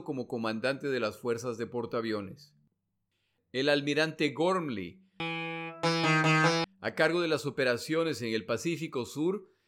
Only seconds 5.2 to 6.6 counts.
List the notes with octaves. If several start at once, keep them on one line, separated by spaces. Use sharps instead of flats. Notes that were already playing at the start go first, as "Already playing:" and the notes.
Already playing: E3
E3
D#3
D#3
E3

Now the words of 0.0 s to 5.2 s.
como comandante de las fuerzas de portaaviones. El almirante Gormley,